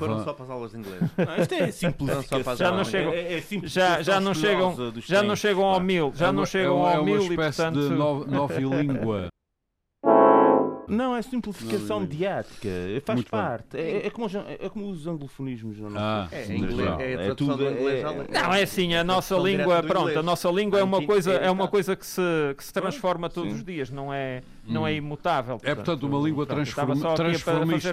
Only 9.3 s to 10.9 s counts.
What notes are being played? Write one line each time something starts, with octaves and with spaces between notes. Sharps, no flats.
G#1 A3 C4 C#4 E4